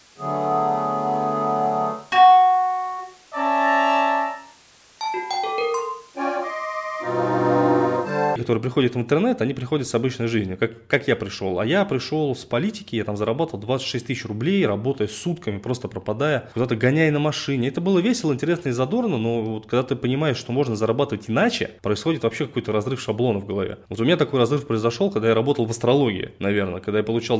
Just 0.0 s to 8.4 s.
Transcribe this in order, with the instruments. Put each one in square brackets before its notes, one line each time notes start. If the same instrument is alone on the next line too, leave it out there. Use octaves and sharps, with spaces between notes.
[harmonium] D3 F#3 A3 B3 G#4
[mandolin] F#4
[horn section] C#4 D5 E5 A5 A#5
[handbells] A5
F#4
G5
A4
A#4
C6
[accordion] C#4 F4 C#5 D5 G5 G#5
D#5 C6 D6
G2 B2 C4 D#4 F4
D3 G3 C5 A5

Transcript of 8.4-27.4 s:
которые приходят в интернет, они приходят с обычной жизни, как, как я пришел. А я пришел с политики, я там заработал 26 тысяч рублей, работая сутками, просто пропадая, куда-то гоняя на машине. Это было весело, интересно и задорно, задорно, но вот когда ты понимаешь, что можно зарабатывать иначе, происходит вообще какой-то разрыв шаблона в голове. Вот у меня такой разрыв произошел, когда я работал в астрологии, наверное, когда я получал